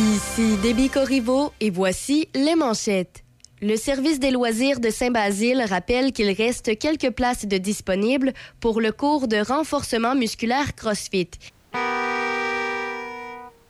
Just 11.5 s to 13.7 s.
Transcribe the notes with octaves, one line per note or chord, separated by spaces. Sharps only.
B3 G4 A#4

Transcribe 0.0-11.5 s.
Ici Déby Corriveau et voici les manchettes. Le service des loisirs de Saint-Basile rappelle qu'il reste quelques places de disponibles pour le cours de renforcement musculaire CrossFit.